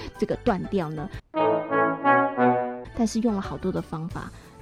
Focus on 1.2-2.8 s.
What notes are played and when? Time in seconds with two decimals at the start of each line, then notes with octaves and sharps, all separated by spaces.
1.34 A2 E3 D#4
1.69 A2 E3 C#4
2.03 B2 C#4
2.37 B2 B3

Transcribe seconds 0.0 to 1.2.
这个断掉呢？